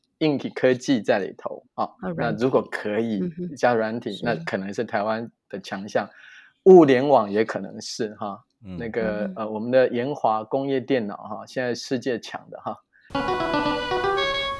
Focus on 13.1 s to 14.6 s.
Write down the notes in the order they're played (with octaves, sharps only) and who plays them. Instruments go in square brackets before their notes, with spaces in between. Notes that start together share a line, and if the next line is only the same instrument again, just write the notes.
[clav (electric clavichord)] C#4 [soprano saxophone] B4
[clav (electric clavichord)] F#4
E4
D4
D4
F#4
G4
[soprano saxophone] C#5
C#5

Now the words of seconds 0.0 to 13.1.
硬体科技在里头啊，哦、那如果可以加软体，嗯、那可能是台湾的强项。物联网也可能是哈，嗯、那个呃，我们的研华工业电脑哈，现在世界强的哈。